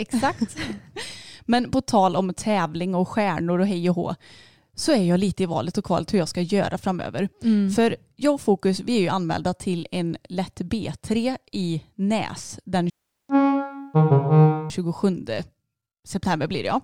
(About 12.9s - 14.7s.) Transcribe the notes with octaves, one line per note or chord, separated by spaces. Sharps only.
C#4
D#3
C#3
D#3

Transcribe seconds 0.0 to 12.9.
Exakt. Men på tal om tävling och stjärnor och hej och hå så är jag lite i valet och kvalet hur jag ska göra framöver. Mm. För jag och Fokus vi är ju anmälda till en lätt B3 i Näs den